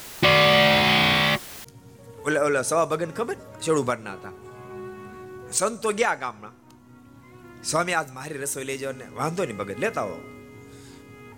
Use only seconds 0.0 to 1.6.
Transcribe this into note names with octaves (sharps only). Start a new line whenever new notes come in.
F#4 D5